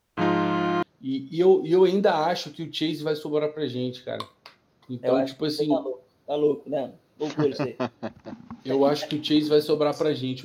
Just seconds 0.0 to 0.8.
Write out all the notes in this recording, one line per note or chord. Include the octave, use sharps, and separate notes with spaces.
G#2 F3 G#3 D#4 F4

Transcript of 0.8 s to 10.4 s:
E, e eu, eu ainda acho que o Chase vai sobrar pra gente, cara. Então, tipo assim, Tá tá louco, né? Eu acho que o Chase vai sobrar pra gente.